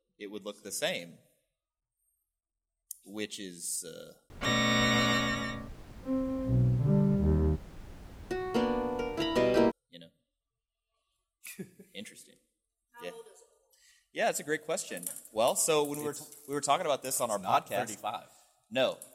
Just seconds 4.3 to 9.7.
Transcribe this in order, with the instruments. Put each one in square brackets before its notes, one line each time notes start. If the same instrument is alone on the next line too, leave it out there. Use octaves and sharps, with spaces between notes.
[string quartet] B2 A3 C#4 D5 A#6
[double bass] C4
B1
D3 G3
D#2
[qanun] F#4
A#3 B3 D4
A#4
E4 F5 A#5 B5
B2 G3 D#5 F5
A#3 E4 G4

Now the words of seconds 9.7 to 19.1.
you know interesting. How Yeah. Old is it? Yeah, it's a great question. Well, so when we were we were talking about this on our Not podcast, 35. no,